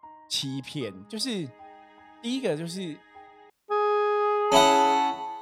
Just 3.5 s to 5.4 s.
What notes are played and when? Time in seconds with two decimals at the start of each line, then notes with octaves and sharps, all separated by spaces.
3.70 G#4
4.52 C#4 E4 F#5 A5